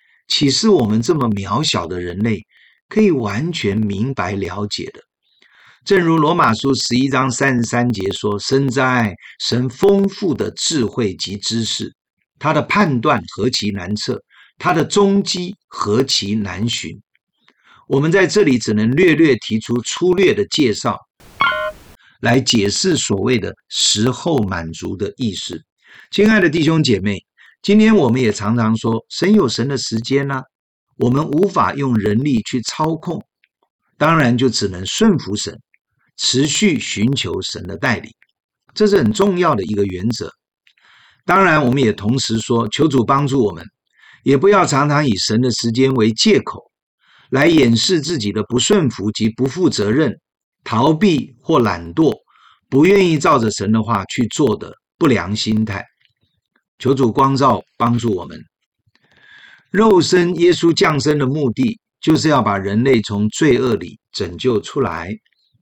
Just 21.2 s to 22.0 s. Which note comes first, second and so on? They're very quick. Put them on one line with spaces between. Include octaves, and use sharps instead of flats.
C#6 F6 C6 F#6 D#5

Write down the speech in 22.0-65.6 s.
来解释所谓的时候满足的意思。亲爱的弟兄姐妹。今天我们也常常说，神有神的时间呢，我们无法用人力去操控，当然就只能顺服神，持续寻求神的带领，这是很重要的一个原则。当然，我们也同时说，求主帮助我们，也不要常常以神的时间为借口，来掩饰自己的不顺服及不负责任、逃避或懒惰，不愿意照着神的话去做的不良心态。求主光照，帮助我们。肉身耶稣降生的目的，就是要把人类从罪恶里拯救出来。